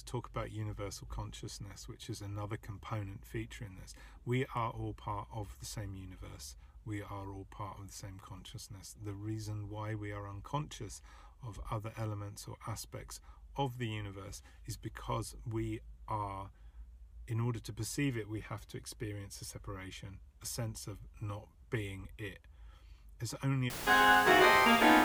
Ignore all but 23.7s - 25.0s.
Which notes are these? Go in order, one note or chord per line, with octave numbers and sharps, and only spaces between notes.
G#3 C4 G#4 F#5
G#2 D#3 E3 A#3 F#4
G4 A4 C5 D#5
A#3
A3 B3 C#4 D#4 F4 G#4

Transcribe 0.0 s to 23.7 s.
talk about universal consciousness, which is another component feature in this, we are all part of the same universe. We are all part of the same consciousness. The reason why we are unconscious of other elements or aspects of the universe is because we are, in order to perceive it, we have to experience a separation, a sense of not being it. It's only